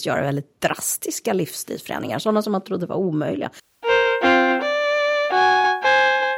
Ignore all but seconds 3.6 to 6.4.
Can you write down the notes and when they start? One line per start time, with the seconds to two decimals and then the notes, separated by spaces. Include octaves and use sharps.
3.84 A#4 C5
4.22 C4 F4
4.62 D5
5.30 F#4 G#5
5.82 C5 G#5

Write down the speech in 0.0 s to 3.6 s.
göra väldigt drastiska livsstilsförändringar, sådana som man trodde var omöjliga.